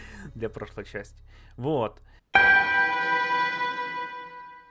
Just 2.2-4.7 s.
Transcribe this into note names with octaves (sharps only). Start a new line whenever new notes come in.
B4 G5 G6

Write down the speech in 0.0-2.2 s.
для прошлой части. Вот.